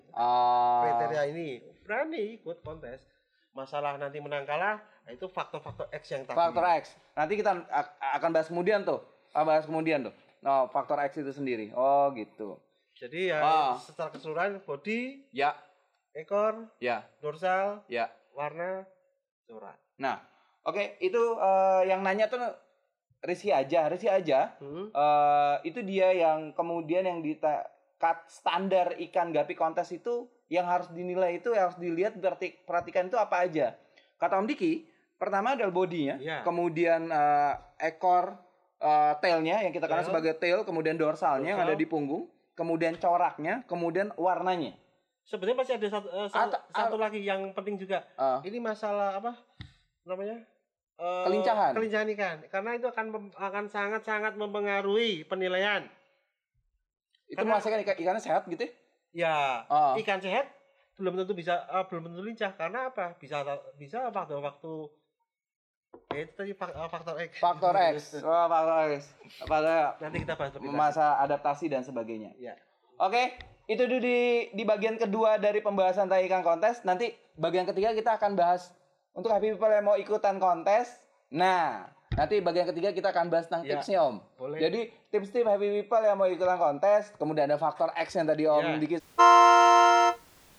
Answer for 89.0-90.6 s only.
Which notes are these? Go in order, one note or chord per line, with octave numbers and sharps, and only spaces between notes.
F4 A#4 C6 E6